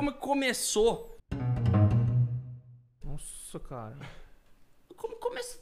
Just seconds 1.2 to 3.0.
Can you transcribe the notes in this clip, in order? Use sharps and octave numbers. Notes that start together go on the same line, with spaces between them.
C#3
B2
A#2
F#2
G#2
A#2
B2